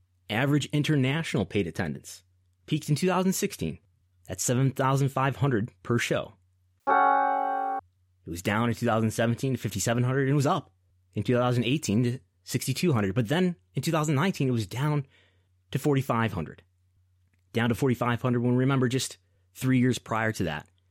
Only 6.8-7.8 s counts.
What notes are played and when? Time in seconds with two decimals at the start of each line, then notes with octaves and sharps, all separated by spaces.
6.87 C#4 G4 A4 F#5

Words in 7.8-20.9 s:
It was down in 2017 to 5,700 and was up in 2018 to 6,200. But then in 2019, it was down to 4,500. Down to 4,500 when remember just three years prior to that,